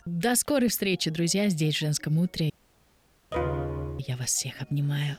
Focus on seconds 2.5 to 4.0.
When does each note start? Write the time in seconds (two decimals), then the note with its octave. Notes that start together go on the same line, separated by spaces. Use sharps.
3.32 D#2 C#3 F4 B4 D#5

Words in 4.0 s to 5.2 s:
Я вас всех обнимаю.